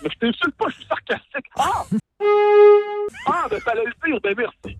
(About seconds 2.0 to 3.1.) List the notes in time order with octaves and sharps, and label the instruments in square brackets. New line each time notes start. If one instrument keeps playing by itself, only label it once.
[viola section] G#4